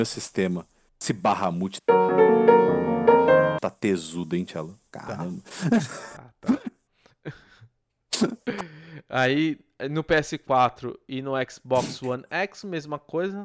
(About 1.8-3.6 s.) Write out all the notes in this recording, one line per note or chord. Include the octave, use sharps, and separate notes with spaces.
F#3 A#4
F#3
A4
A#3
F#3 A#4
F2
A#3
F2 A#4
D#3 C5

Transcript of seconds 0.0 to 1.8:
sistema. Esse Bahamut